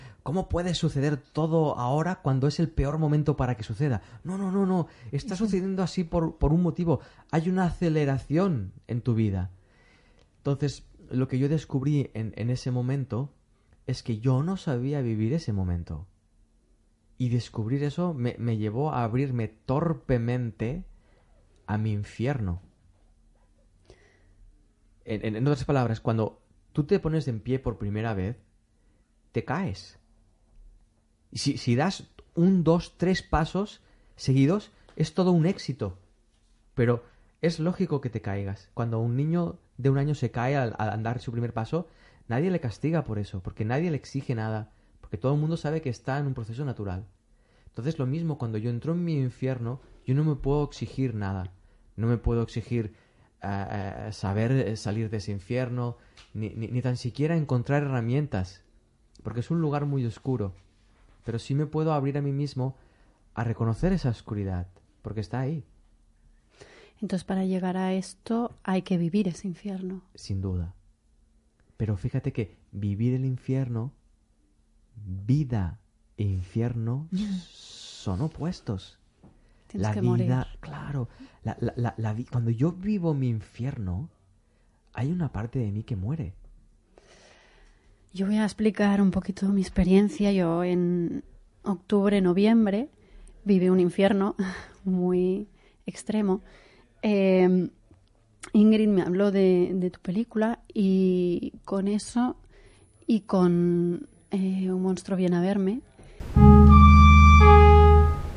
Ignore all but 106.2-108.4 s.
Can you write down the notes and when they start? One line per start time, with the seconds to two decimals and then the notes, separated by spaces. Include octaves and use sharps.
106.36 D#2 C#3 G#3 G#4
106.70 D6
107.41 G#4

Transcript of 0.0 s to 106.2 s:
¿cómo puede suceder todo ahora cuando es el peor momento para que suceda? No, no, no, no, está sucediendo así por, por un motivo. Hay una aceleración en tu vida. Entonces, lo que yo descubrí en, en ese momento es que yo no sabía vivir ese momento. Y descubrir eso me, me llevó a abrirme torpemente a mi infierno. En, otras palabras, cuando tú te pones en pie por primera vez, te caes. Si, si das un, dos, tres pasos seguidos, es todo un éxito. Pero es lógico que te caigas. Cuando un niño de un año se cae al, al andar su primer paso, nadie le castiga por eso, porque nadie le exige nada, porque todo el mundo sabe que está en un proceso natural. Entonces lo mismo, cuando yo entro en mi infierno, yo no me puedo exigir nada. No me puedo exigir saber eh, salir de ese infierno, ni, ni, ni tan siquiera encontrar herramientas, porque es un lugar muy oscuro. Pero sí me puedo abrir a mí mismo a reconocer esa oscuridad, porque está ahí, Entonces, para llegar a esto hay que vivir ese infierno. sin duda. Pero fíjate que vivir el infierno, vida e infierno son opuestos. Tienes la que vida, morir. claro, la, la- cuando yo vivo mi infierno, hay una parte de mí que muere. Yo voy a explicar un poquito mi experiencia. Yo en octubre, noviembre, viví un infierno muy extremo. Eh, Ingrid me habló de, de tu película y con eso y con eh, Un monstruo viene a verme,